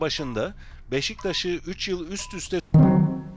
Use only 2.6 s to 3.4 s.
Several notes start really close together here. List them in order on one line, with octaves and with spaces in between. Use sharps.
D#3 C4 F#3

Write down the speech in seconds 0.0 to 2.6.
başında Beşiktaş'ı 3 yıl üst üste